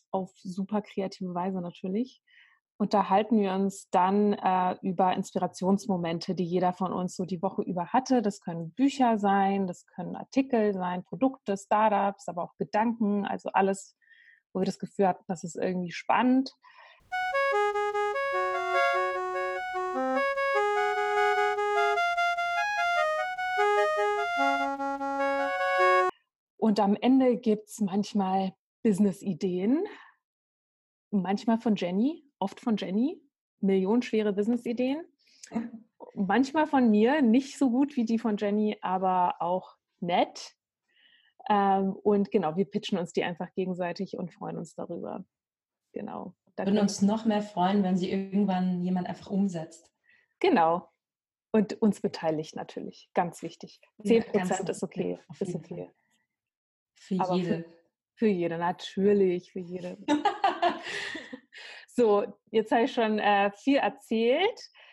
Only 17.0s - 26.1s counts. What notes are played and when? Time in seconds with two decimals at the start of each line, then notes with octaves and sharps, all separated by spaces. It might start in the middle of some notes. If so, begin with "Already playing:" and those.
17.12 F#5
17.33 C#5
17.53 G#4
17.74 G#4
17.93 G#4
18.14 C#5
18.34 F#4
18.54 F5
18.74 C#5
18.94 F#4
19.14 F#4
19.35 C#5
19.55 F#5
19.75 F#4
19.95 C4
20.15 C#5
20.36 C#5
20.55 G#4
20.76 F#5
20.96 G#4
21.16 F#5
21.36 G#4
21.57 G#4
21.76 F5
21.96 F5
22.17 F5
22.37 F5
22.57 G#5
22.77 F5
22.97 D#5
23.18 F#5
23.37 F#5
23.58 G#4
23.77 D#5
23.98 G#4
24.18 F5
24.38 C#4
24.59 C#4
24.78 C#4
24.99 C#4
25.19 C#5
25.39 F#5
25.60 C#5
25.79 F#4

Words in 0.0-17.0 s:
auf super kreative Weise natürlich, unterhalten wir uns dann äh, über Inspirationsmomente, die jeder von uns so die Woche über hatte. Das können Bücher sein, das können Artikel sein, Produkte, Startups, aber auch Gedanken, also alles, wo wir das Gefühl hatten, das ist irgendwie spannend.